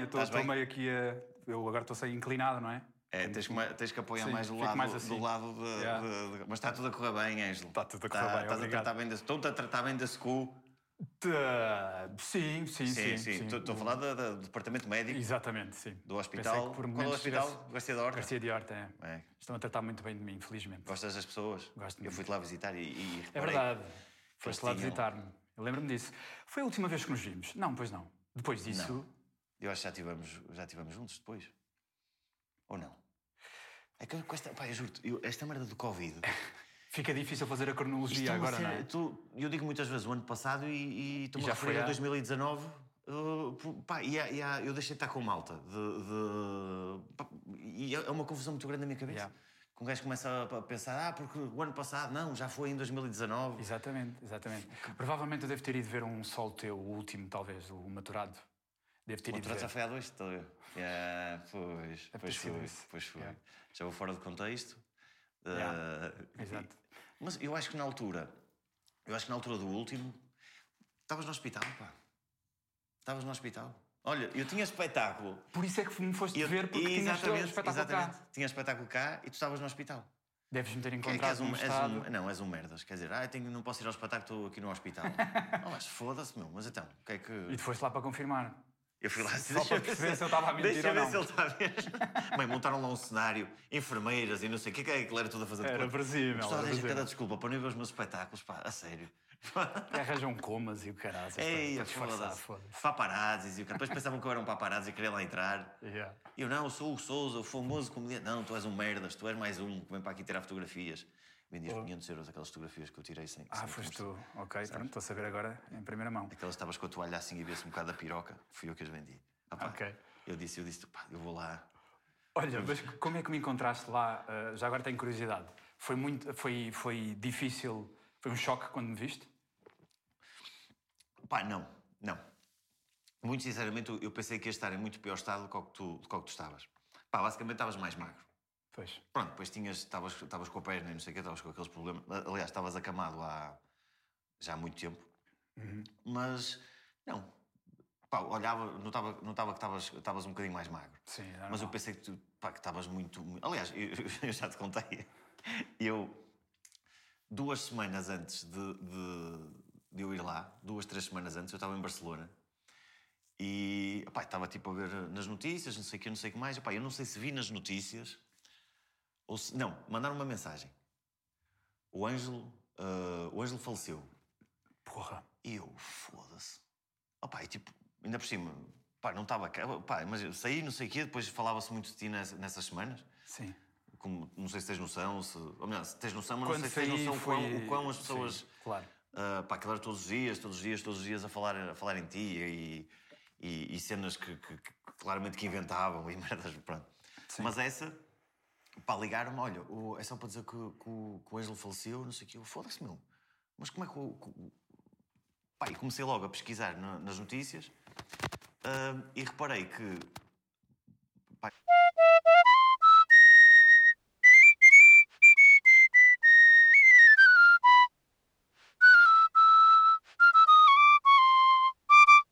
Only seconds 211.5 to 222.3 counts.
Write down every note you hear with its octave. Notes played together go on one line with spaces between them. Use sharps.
F5
E5
E5
F5
B5
C6
E6
A#6
B6
C7
D7
C7
C#7
D7
D7
C#7
C7
B6
A#6
C#7
C7
B6
A#6
A6
G6
F#6
F6
B5
F#6
F6
E6
E6
F6
E6
D#6
C#6
D6
C#6
C6
D6
D6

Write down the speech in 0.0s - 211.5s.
estou meio aqui a. Eu agora estou sem inclinado, não é? É, tens que, tens que apoiar Sim, mais do lado, mais assim. do lado de, Yeah. de- de- Mas está tudo a correr bem, Ângelo. Está tudo a correr Tá- bem, Estás a tratar bem desse... Estão-te a tratar bem desse cu. Sim, sim, Sim, sim. Estou a falar do departamento médico, Exatamente, sim. do hospital. Por Qual é o hospital? Garcia da Horta? Garcia de Horta, é. É. Estão a tratar muito bem de mim, infelizmente. Gostas das pessoas? Gosto Eu fui-te lá visitar e, e É verdade. Foste lá visitar-me. Eu lembro-me disso. Foi a última vez que nos vimos? Não, pois não. Depois disso. Eu acho que já estivemos já tivemos juntos depois. Ou não? É que eu- com esta, pá, eu juro esta merda do Covid. Fica difícil fazer a cronologia é agora, cena- não é? tu- eu digo muitas vezes o ano passado e, e estou-me a já referir foi a há- 2019. uh, por- pá, e, há- e há- eu deixei de estar com malta. De, de- pá, e é uma confusão muito grande na minha cabeça. Yeah. Que um gajo começa a, pensar, ah, porque o ano passado, não, já foi em 2019. Exatamente, exatamente. Provavelmente eu devo ter ido ver um sol teu, o último, talvez, o maturado. Devo ter O ido já foi há dois, ver? Yeah, pois, É pois foi, pois foi. Yeah. Já vou fora de contexto. Yeah, Uh, exato. Mas eu acho que na altura, eu acho que na altura do último, estavas no hospital, pá. Estavas no hospital. Olha, eu tinha espetáculo. Por isso é que me foste Eu- ver, porque exatamente, espetáculo exatamente. cá. Tinha espetáculo cá e tu estavas no hospital. Deves-me ter Que- que encontrado és um, és um- não, és um merdas. Quer dizer, ah, eu tenho, não posso ir ao espetáculo, estou aqui no hospital. oh, mas foda-se, meu. Mas então, o que é que. E tu foste lá para confirmar. Eu fui lá Só para perceber se ele estava a mentir Deixa ou ver não. se ele está mesmo. Bem, montaram lá um cenário, enfermeiras e não sei o que, é que aquilo era tudo a fazer de Era conta. era arranjar presível. cada desculpa para não ir ver os meus espetáculos, pá, a sério. Arranjam comas e o caralho. Ei, disfarçar, foda-se. foda-se. Paparazzis e o cara. Depois pensavam que eu era um paparazzi e queria lá entrar. Yeah. E eu, não, eu sou o Souza, o famoso comediante. Não, tu és um merdas, tu és mais um que vem para aqui tirar fotografias. Vendi os 500 euros aquelas fotografias que eu tirei sem. Ah, sem foste tu. Ok, pronto, estou a saber agora em primeira mão. Aquelas estavas com a toalha assim e via-se um bocado da piroca. Fui eu que as vendi. Ah, pá, Ok. Eu disse, eu disse, pá, eu vou lá. Olha, mas como é que me encontraste lá? Uh, já agora tenho curiosidade. Foi muito, foi, foi difícil, foi um choque quando me viste? Pá, não, não. Muito sinceramente, eu- pensei que ia estar em muito pior estado do que, tu, do que que tu estavas. Pá, basicamente estavas mais magro. Pois. Pronto, depois tinhas, estavas, estavas com a perna e não sei o quê, estavas com aqueles problemas. Aliás, estavas acamado há já há muito tempo. Mas, não. Pá, olhava, notava, notava que estavas, um bocadinho mais magro. Sim, é Mas normal. eu pensei que tu, pá, que estavas muito, muito- Aliás, eu, eu já te contei. Eu, duas semanas antes de, de, de eu ir lá, duas, três semanas antes, eu estava em Barcelona. E pá, estava tipo a ver nas notícias, não sei o que, não sei o que mais. Pá, eu não sei se vi nas notícias ou se. Não, mandaram uma mensagem. O Ângelo, ah, o Ângelo faleceu. Porra. E eu, foda-se. Oh, pá, e tipo, ainda por cima, pá, não estava cá. Pá, mas eu saí, não sei o quê, depois falava-se muito de ti nessa- nessas semanas. Sim. Como, não sei se tens noção, se. Ou melhor, se tens noção, mas Quando não sei se tens noção o quão, foi- o quão as sim, pessoas. claro. ah, pá, aquilo era todos os dias, todos os dias, todos os dias a falar, a falar em ti e, e, e cenas que, que- que claramente que inventavam e merdas, pronto. Mas essa, pá, ligaram-me, olha, o- é só para dizer que, que o, que o Ângelo faleceu, não sei o quê. Eu, foda-se, meu. Mas como é que o. que Pá, e comecei logo a pesquisar na- nas notícias ah, e reparei que pá,